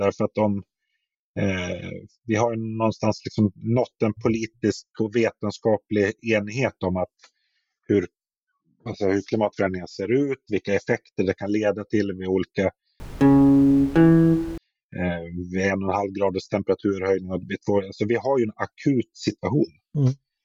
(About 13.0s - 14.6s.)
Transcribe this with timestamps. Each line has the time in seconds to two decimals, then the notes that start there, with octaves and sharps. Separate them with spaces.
13.21 C#3
13.96 E3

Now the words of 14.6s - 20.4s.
eh, vid en och en halv graders temperaturhöjning. Och två, alltså vi har ju en akut situation. Mm.